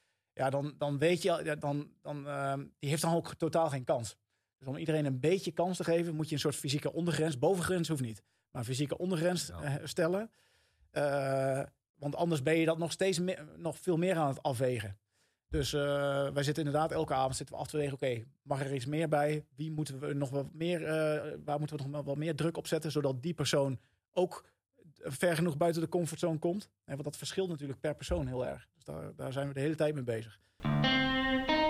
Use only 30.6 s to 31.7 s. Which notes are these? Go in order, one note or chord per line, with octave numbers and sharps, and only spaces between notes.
D2
C4
D#4